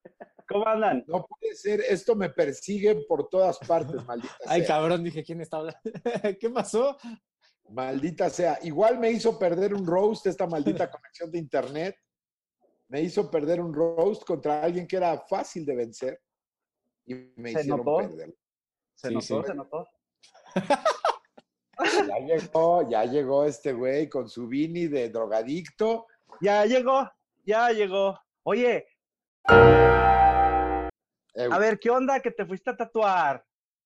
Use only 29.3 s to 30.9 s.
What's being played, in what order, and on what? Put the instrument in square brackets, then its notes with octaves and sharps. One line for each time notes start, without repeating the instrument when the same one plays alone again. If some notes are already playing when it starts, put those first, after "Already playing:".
[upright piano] B1 A#4 F6 [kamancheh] G5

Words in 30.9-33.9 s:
Eh, a ver, ¿qué onda que te fuiste a tatuar?